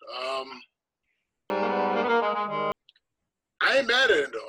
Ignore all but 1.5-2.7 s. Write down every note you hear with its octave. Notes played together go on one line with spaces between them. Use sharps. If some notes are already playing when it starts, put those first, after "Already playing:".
Already playing: G#2 G3
A#3
B3
A#3
B3
A#3
G#3
G#3
D#3 G3 G#3